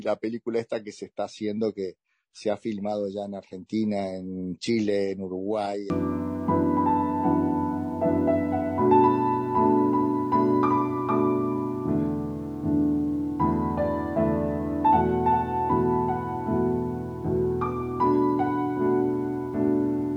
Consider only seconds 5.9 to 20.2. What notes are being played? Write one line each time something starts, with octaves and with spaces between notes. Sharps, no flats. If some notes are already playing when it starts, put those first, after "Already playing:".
Already playing: F#2 E3 B3 D4 D6
F#2 E3 B3 D4 B5
B5
A5
F#2 E3 B3 D4 F#5
F#2 E3 B3 D4 E5
E5
F#5
B2 A3 D4 B5
A5
B5
B2 A3 D4 B5
B5
B2 A3 D4 B5
D6
B5
B2 A3 D4 D6
E2 D3 A3 D4
E2 D3 A3 D4
E2 D3 A3 D4 B5
D5
E2 D3 A3 D4 E5
A5
E2 B2 A3 F#5
A5
F#5
E2 B2 A3 B5
F#5
E2 B2 A3
E2 B2 A3
D6
B2 A3 D4 B5
F#5
B2 A3 D4
B2 A3 D4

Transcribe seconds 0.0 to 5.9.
la película esta que se está haciendo que se ha filmado ya en Argentina, en Chile, en Uruguay,